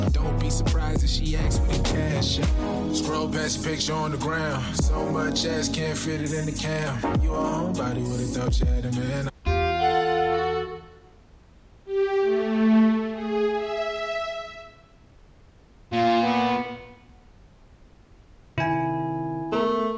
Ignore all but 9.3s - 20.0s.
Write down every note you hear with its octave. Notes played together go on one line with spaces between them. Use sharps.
E2 F4 G4
A4 F#5
F#4
G4
A3
G#4
E5
A#2 F4
B3
C3 D#3 E4 G#5
A3 B3 A4 A#4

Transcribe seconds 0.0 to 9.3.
But don't be surprised if she asks for the cash. Yeah. Scroll past the picture on the ground. So much ass can't fit it in the cam. You a homebody would've thought you had a man.